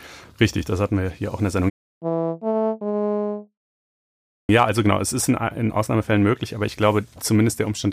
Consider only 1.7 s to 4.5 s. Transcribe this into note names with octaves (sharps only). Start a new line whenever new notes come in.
E3
A3
G#3